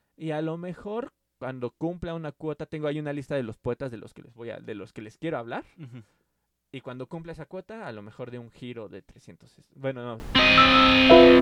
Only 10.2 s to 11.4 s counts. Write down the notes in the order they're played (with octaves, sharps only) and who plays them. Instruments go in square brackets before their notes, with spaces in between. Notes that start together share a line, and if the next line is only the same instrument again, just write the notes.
[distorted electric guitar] C4 D#5
[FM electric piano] E6
F4 B4 E5